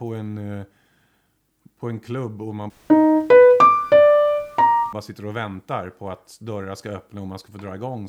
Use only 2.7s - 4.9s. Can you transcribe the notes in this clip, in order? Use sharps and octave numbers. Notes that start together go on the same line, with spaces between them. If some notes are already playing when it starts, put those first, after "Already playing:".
D#4
B4
D6
D5
A#5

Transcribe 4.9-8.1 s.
bara sitter och väntar på att dörrar ska öppna och man ska få dra igång